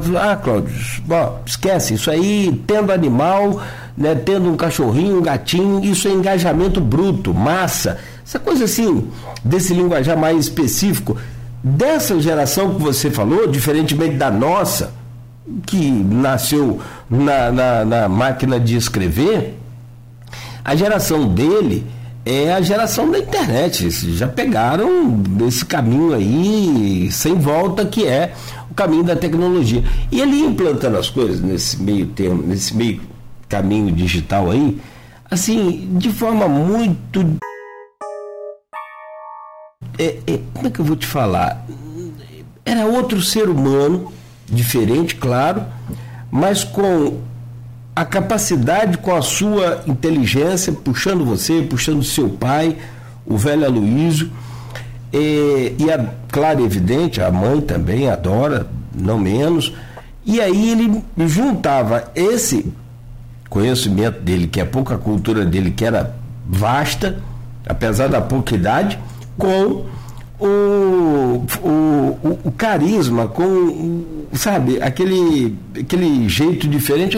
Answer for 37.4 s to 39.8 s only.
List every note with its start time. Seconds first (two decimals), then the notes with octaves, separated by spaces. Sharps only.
37.42 G#4 B4 G#5 A#5 B5
38.01 G#4 D5 D#5
38.73 D#5 A5 A#5 C#6 D6